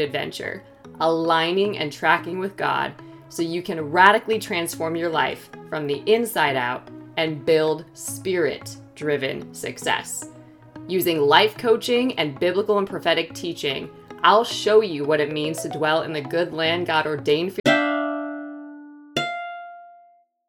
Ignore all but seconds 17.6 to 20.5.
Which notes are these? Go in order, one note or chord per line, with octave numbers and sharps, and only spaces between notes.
D4 E5 F5 G5
F5